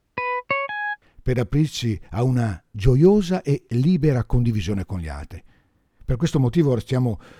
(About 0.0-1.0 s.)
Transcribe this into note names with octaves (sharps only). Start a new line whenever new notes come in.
B4
C#5
G#5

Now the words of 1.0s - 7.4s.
per aprirci a una gioiosa e libera condivisione con gli altri. Per questo motivo restiamo